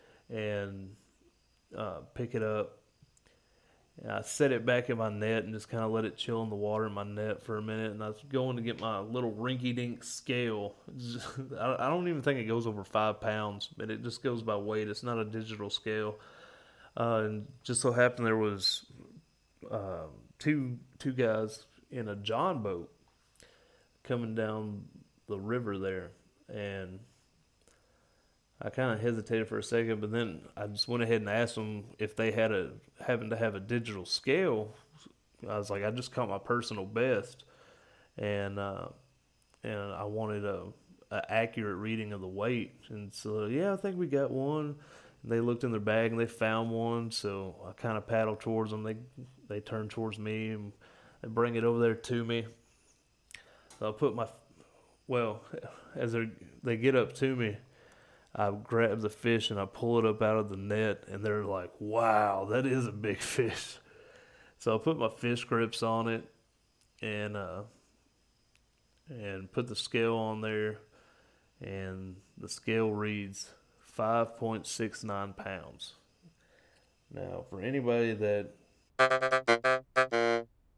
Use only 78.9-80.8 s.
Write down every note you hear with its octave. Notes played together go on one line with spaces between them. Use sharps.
C3
C3
C3
C3
A#2
C3
C3
A#2